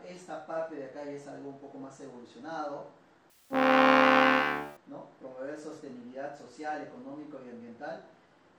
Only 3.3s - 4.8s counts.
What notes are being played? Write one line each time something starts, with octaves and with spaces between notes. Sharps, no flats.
D2 C4